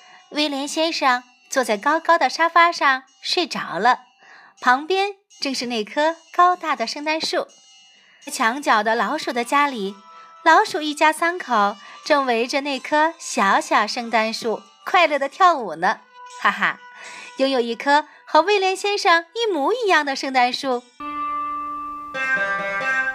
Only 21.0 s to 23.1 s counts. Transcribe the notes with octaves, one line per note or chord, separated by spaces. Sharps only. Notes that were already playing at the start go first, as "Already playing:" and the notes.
Already playing: D4
C4
G3
G3
C4